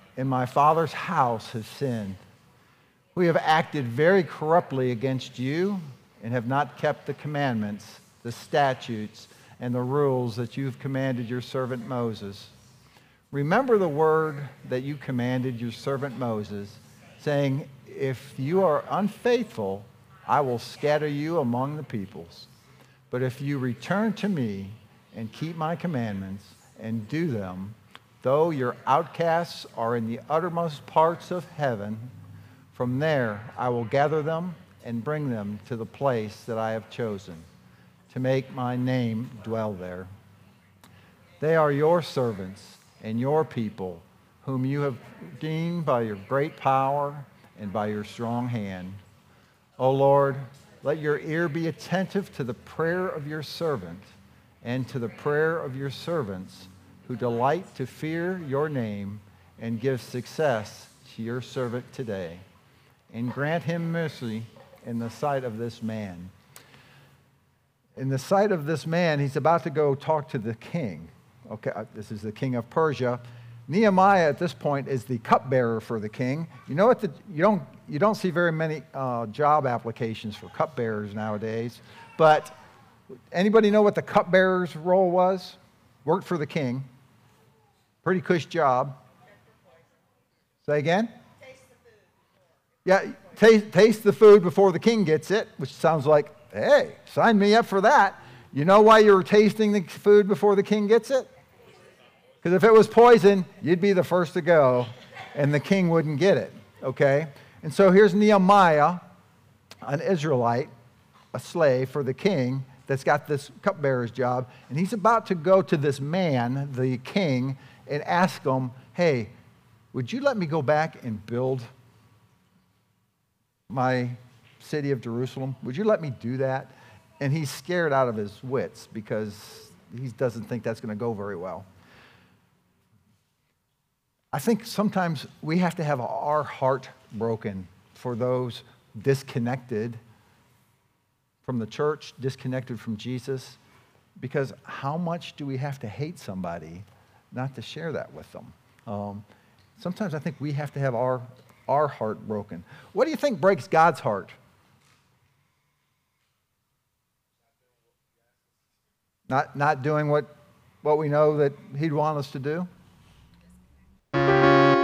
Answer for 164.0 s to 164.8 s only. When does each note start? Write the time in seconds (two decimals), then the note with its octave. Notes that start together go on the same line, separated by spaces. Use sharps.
164.14 C#3 F4
164.28 G4
164.42 C#4 F4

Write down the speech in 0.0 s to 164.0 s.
in my father's house have sinned. We have acted very corruptly against you and have not kept the commandments, the statutes, and the rules that you've commanded your servant Moses. Remember the word that you commanded your servant Moses, saying, If you are unfaithful, I will scatter you among the peoples. But if you return to me and keep my commandments and do them, though your outcasts are in the uttermost parts of heaven, from there I will gather them and bring them to the place that I have chosen to make my name dwell there. They are your servants and your people, whom you have redeemed by your great power and by your strong hand. O Lord, let your ear be attentive to the prayer of your servant and to the prayer of your servants who delight to fear your name and give success to your servant today. And grant him mercy in the sight of this man. In the sight of this man, he's about to go talk to the king. Okay, uh, this is the king of Persia. Nehemiah at this point is the cupbearer for the king. You know what? The, you, don't, you don't see very many uh, job applications for cupbearers nowadays. But anybody know what the cupbearer's role was? Worked for the king. Pretty cush job. Say again? Yeah, taste, taste the food before the king gets it, which sounds like, hey, sign me up for that. You know why you're tasting the food before the king gets it? Because if it was poison, you'd be the first to go, and the king wouldn't get it, okay? And so here's Nehemiah, an Israelite, a slave for the king that's got this cupbearer's job, and he's about to go to this man, the king, and ask him, hey, would you let me go back and build my city of Jerusalem? Would you let me do that? And he's scared out of his wits because he doesn't think that's going to go very well. I think sometimes we have to have our heart broken for those disconnected from the church, disconnected from Jesus, because how much do we have to hate somebody not to share that with them? Um, sometimes I think we have to have our, our heart broken. What do you think breaks God's heart? Not, not doing what, what we know that He'd want us to do?